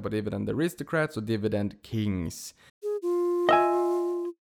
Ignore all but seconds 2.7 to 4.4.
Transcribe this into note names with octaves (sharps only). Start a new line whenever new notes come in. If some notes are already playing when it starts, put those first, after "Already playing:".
G#4
F4
D#5 E5 G#5